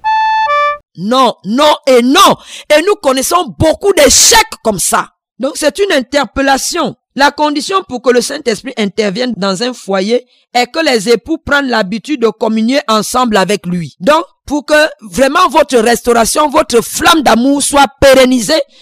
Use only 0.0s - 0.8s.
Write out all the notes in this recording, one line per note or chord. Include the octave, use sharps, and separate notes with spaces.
A5
D5